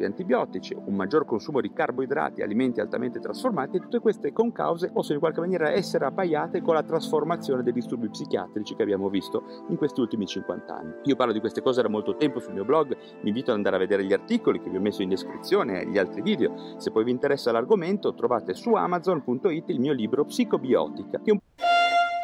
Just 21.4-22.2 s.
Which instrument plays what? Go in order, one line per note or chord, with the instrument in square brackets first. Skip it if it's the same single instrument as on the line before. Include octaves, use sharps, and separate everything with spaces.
[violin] F5